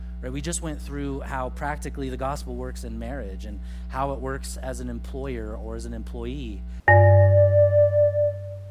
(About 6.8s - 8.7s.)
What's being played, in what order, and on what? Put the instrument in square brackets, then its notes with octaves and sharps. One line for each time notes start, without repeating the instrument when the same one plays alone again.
[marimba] G2 [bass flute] D5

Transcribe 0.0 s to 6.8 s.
Right? We just went through how practically the gospel works in marriage, and how it works as an employer or as an employee,